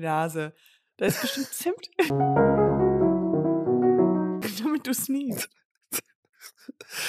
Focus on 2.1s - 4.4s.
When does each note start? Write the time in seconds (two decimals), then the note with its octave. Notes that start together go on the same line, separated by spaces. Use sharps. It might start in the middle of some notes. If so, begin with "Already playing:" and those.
Already playing: C#3
2.20 F#5
2.36 C#2 A#4
2.58 G#4
2.68 C#2
2.79 F#4
3.00 F#3 E4
3.22 E4
3.33 D#3
3.44 E4
3.66 B2 F#4
3.82 F#4
3.98 F#3 E4
4.15 D#4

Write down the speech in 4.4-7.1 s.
damit du sneezest.